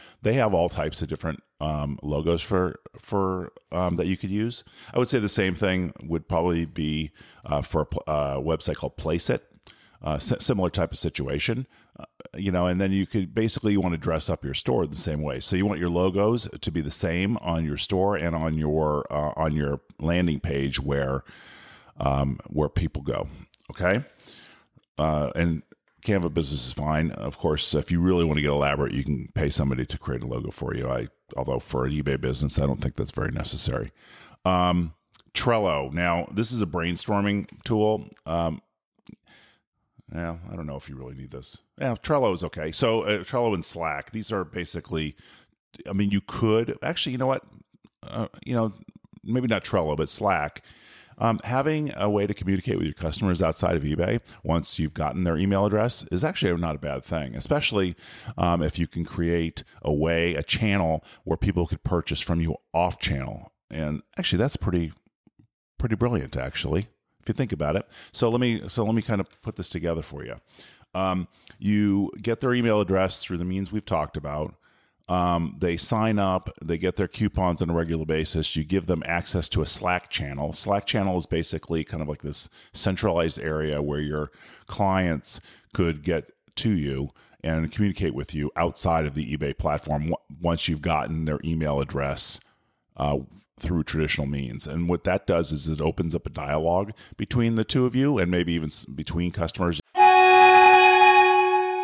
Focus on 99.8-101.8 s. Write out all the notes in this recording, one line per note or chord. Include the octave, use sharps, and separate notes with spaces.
F#4 G#5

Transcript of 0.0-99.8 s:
they have all types of different um, logos for for um, that you could use. I would say the same thing would probably be uh, for a, a, website called Placeit. Uh, similar type of situation, uh, you know, and then you could basically you want to dress up your store the same way. So you want your logos to be the same on your store and on your uh, on your landing page where um, where people go. Okay. Uh, and Canva business is fine. Of course, if you really want to get elaborate, you can pay somebody to create a logo for you. I, although for an eBay business, I don't think that's very necessary. Um, Trello. Now, this is a brainstorming tool. Um, yeah, I don't know if you really need this. Yeah, Trello is okay. So uh, Trello and Slack. These are basically. I mean, you could actually. You know what? Uh, you know, maybe not Trello, but Slack um, having a way to communicate with your customers outside of eBay once you've gotten their email address is actually not a bad thing, especially um, if you can create a way, a channel where people could purchase from you off channel. And actually, that's pretty pretty brilliant, actually, if you think about it. So let me so let me kind of put this together for you. Um, you get their email address through the means we've talked about. Um, they sign up, they get their coupons on a regular basis. You give them access to a Slack channel. Slack channel is basically kind of like this centralized area where your clients could get to you and communicate with you outside of the eBay platform once you've gotten their email address uh, through traditional means. And what that does is it opens up a dialogue between the two of you and maybe even between customers.